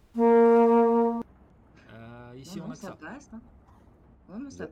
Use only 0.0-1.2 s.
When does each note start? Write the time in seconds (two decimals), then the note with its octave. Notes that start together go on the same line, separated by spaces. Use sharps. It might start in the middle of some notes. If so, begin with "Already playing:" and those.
0.16 A#3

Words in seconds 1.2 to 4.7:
Euh, ici, non, on non, a ça ça. passe. hein. Ouais, mais ça Ouais.